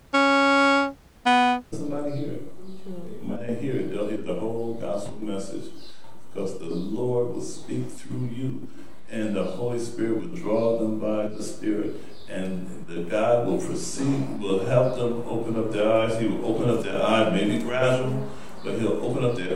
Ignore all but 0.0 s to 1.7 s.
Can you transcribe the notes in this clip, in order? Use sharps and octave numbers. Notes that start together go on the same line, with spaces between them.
C#4
B3